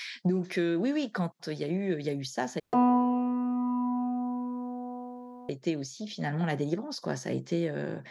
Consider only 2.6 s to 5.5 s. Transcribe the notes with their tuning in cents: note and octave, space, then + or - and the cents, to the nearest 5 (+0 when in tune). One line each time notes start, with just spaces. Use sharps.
B3 +0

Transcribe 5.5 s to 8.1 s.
a été aussi finalement la délivrance, quoi. Ça a été